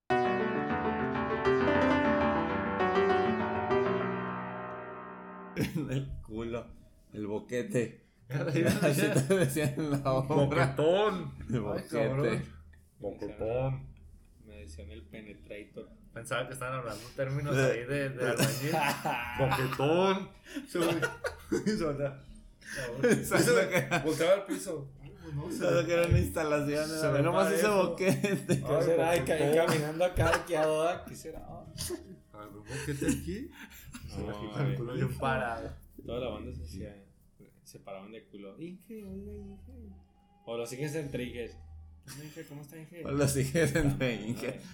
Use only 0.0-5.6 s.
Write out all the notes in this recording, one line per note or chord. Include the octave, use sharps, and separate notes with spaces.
B2 F#4
C2
A3
D3
E2
A3
C3
D2
A3
C3 G4
E2
D4
E2
C4
C3 D4
D2
D2
E3
G2
G2
F#3 F#4
G2 G4
G2 F#4
A2
A1
A1
B2 G4
B1
B1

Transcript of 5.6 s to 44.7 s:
el culo. El boquete. Así te decían en la obra. Boquetón. Ay, boquete. Boquetón. Me decían el penetrator. Pensaba que estaban hablando términos ahí de, de albañil. Boquetón. Volteaba al piso. Ay, pues no sé. que era una instalación. Se ve nomás ese boquete. ¿Qué Ay, será? Y ca- y boquetón. caminando acá, arqueado, ¿ah? ¿qué será? Ay, ¿Boquete aquí? No, parado. Toda la banda se hacía. Se paraban de culo. Inge, oiga, Inge. O los Inges entre Inges. Inge, ¿cómo está Inge? O los sigues entre Ah, Inge.